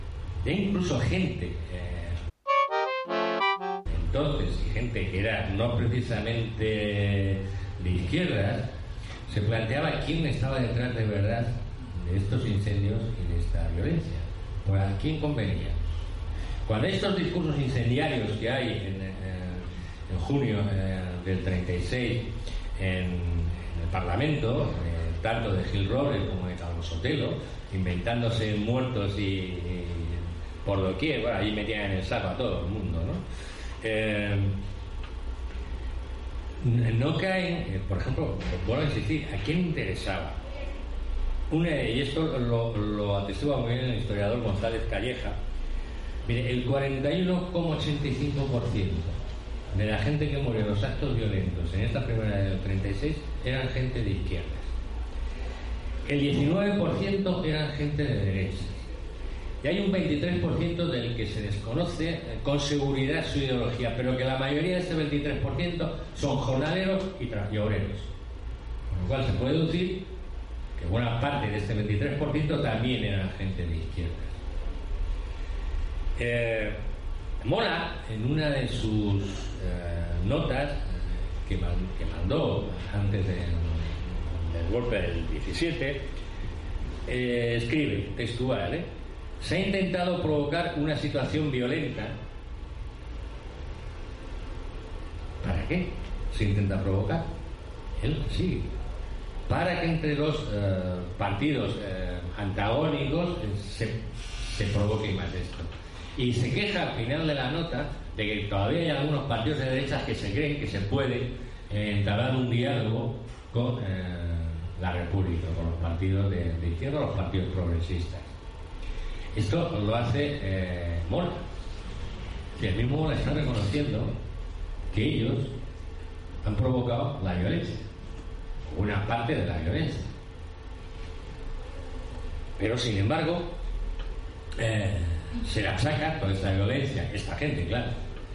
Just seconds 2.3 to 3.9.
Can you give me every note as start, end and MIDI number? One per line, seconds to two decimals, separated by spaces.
2.48 2.63 73
2.48 2.63 74
2.48 2.63 85
2.70 2.85 67
2.70 2.85 70
2.70 2.85 75
2.86 3.01 72
3.08 3.36 53
3.08 3.36 57
3.08 3.36 61
3.40 3.53 67
3.40 3.53 83
3.40 3.53 86
3.58 3.77 54
3.58 3.77 67